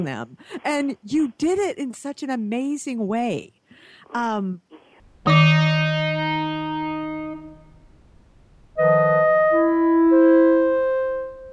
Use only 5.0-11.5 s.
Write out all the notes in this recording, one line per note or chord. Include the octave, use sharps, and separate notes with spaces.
D#3 D#4 D6
D#3 F3 B4 D#5
E4
C5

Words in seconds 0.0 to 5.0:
them. And you did it in such an amazing way. Um,